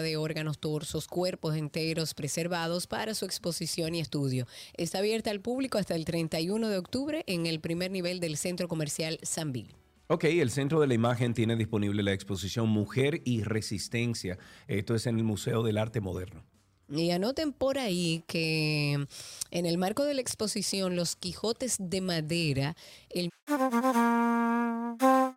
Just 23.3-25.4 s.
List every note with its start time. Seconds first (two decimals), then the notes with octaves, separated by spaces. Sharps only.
23.48 D4
23.58 C4
23.71 A#3
23.82 C4
23.93 A#3
25.01 C4